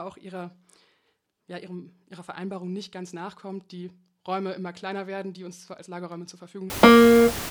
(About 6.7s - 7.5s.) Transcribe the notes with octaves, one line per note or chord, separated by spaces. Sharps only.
A#3